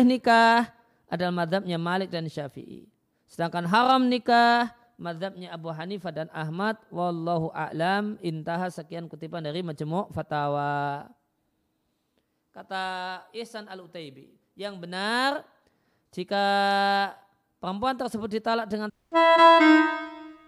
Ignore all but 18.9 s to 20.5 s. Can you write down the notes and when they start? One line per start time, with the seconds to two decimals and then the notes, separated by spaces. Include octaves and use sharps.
19.14 E4
19.38 E4
19.60 D#4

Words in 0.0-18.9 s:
nikah adalah madhabnya Malik dan Syafi'i Sedangkan haram nikah madhabnya Abu Hanifah dan Ahmad wallahu a'lam intaha sekian kutipan dari Majmu' Fatawa. Kata Ihsan Al-Utaibi, yang benar jika perempuan tersebut ditalak dengan